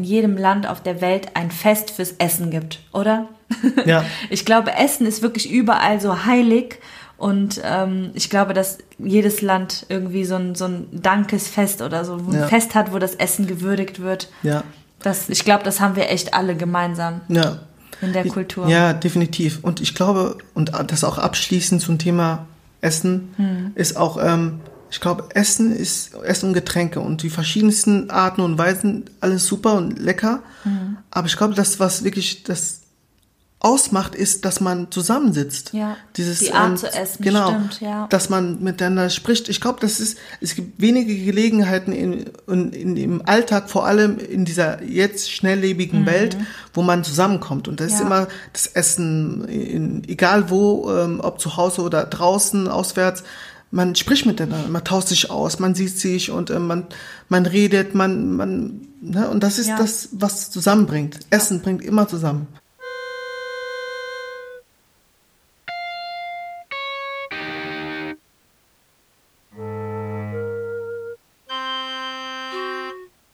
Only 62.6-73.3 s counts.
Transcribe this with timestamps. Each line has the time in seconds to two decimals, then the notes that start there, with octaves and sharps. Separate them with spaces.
62.81 B4 C5
65.69 F5
66.72 C#5
67.32 D#4 G4
69.55 G#2 A4
70.31 A#4
71.49 C4 C6 G6
72.51 F#4